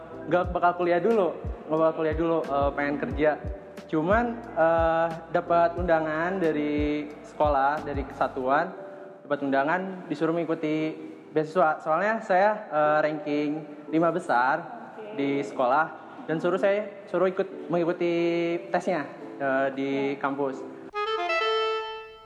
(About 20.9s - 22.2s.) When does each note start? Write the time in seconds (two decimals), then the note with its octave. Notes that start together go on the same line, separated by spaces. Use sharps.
20.95 G#4
21.06 A4
21.18 F4
21.29 E5
21.41 A4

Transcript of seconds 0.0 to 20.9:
gak bakal kuliah dulu bakal kuliah dulu uh, pengen kerja. Cuman uh, dapat undangan dari sekolah dari kesatuan dapat undangan disuruh mengikuti beasiswa. Soalnya saya uh, ranking lima besar okay. di sekolah dan suruh saya suruh ikut mengikuti tesnya uh, di kampus.